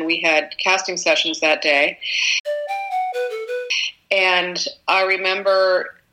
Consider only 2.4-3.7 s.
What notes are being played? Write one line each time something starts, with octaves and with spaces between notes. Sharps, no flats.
D5
G5
F#5
B4
A4
B4